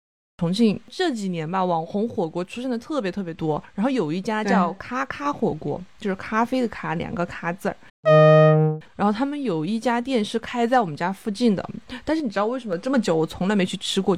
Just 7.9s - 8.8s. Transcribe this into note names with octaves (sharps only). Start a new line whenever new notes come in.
D#3 D#5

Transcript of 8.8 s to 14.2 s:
然后他们有一家店是开在我们家附近的，但是你知道为什么这么久我从来没去吃过？